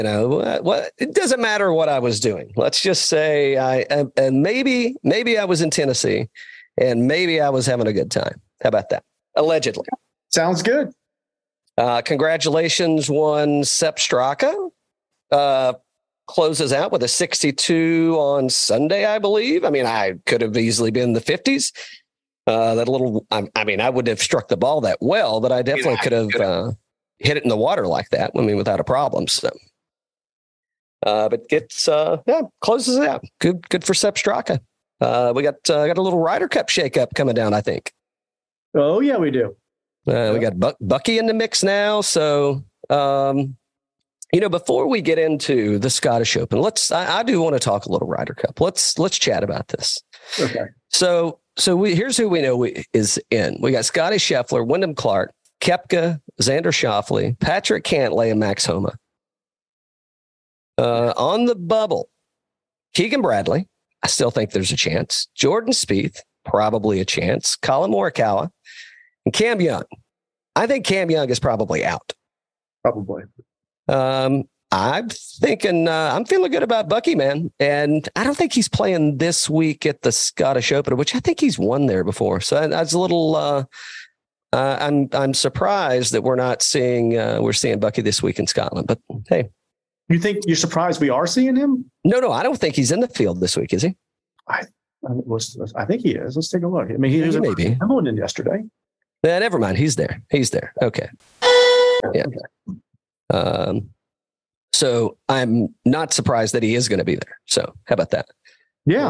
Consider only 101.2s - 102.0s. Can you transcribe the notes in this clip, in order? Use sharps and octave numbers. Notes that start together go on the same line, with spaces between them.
B4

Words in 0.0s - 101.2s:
know, uh, what it doesn't matter what I was doing. Let's just say I, and, and maybe, maybe I was in Tennessee, and maybe I was having a good time. How about that? Allegedly. Sounds good. Uh, congratulations, one Sepp Straka. Uh, closes out with a 62 on Sunday, I believe. I mean, I could have easily been the 50s. Uh, that little, I, I mean, I would have struck the ball that well, but I definitely could have uh, hit it in the water like that. I mean, without a problem. So, uh, but gets, uh, yeah, closes it out. Good, good for Sepp Straka. Uh, we got, uh, got a little Ryder Cup shakeup coming down, I think. Oh, yeah, we do. Uh, we got Buck, Bucky in the mix now. So, um, you know, before we get into the Scottish Open, let's. I, I do want to talk a little Ryder Cup. Let's let's chat about this. Okay. So, so we here's who we know we, is in. We got Scottie Scheffler, Wyndham Clark, Koepka, Xander Schauffele, Patrick Cantlay, and Max Homa. Uh, on the bubble, Keegan Bradley. I still think there's a chance. Jordan Spieth, probably a chance. Collin Morikawa, and Cam Young. I think Cam Young is probably out. Probably. Um, I'm thinking uh, I'm feeling good about Bucky, man, and I don't think he's playing this week at the Scottish Open, which I think he's won there before. So I, I was a little. Uh, uh, I'm I'm surprised that we're not seeing uh, we're seeing Bucky this week in Scotland. But hey, You think you're surprised we are seeing him? no, no, I don't think he's in the field this week, is he? I, was, I think he is. Let's take a look. I mean, he was Maybe. Wimbledon yesterday. Yeah, never mind. He's there. He's there. Okay.